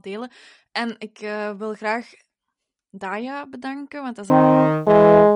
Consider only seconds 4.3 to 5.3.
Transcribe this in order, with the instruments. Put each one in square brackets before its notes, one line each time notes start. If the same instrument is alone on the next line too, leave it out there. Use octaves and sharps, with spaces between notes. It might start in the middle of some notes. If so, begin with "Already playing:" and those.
Already playing: [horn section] D#3 [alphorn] C4
[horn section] E3 [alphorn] G#3